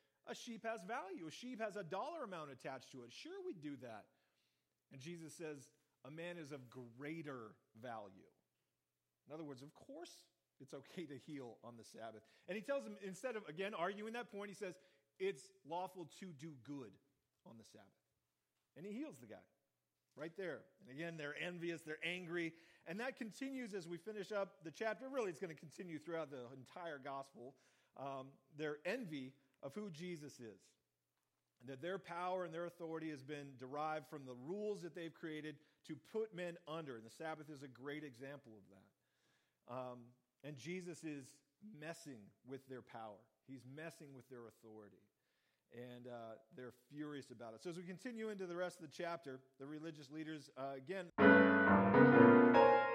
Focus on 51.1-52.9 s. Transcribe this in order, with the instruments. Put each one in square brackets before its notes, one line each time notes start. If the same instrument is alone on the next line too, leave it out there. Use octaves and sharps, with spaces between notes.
[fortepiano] G2 G#3 A3 C#4 G#4 B4
A#1 G2 D5
C#3 G#3 A#3 B3
B2 A3 A#3 C#4 F4 B4
A#4 C5 C#5 G#5 A#5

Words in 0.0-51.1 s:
A sheep has value, a sheep has a dollar amount attached to it. Sure, we'd do that. And Jesus says, a man is of greater value. In other words, of course it's okay to heal on the Sabbath. And he tells them, instead of, again, arguing that point, he says, it's lawful to do good on the Sabbath. And he heals the guy right there. And again, they're envious, they're angry. And that continues as we finish up the chapter. Really, it's going to continue throughout the entire gospel. Um, their envy of who Jesus is. And that their power and their authority has been derived from the rules that they've created to put men under. And the Sabbath is a great example of that. Um, and Jesus is messing with their power, he's messing with their authority and uh, they're furious about it. So, as we continue into the rest of the chapter, the religious leaders, uh, again,